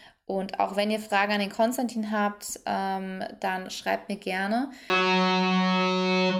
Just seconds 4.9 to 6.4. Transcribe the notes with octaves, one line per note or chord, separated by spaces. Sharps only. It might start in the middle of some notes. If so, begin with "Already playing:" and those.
Already playing: F#3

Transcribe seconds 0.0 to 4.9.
Und auch wenn ihr Fragen an den Konstantin habt, ähm, dann schreibt mir gerne.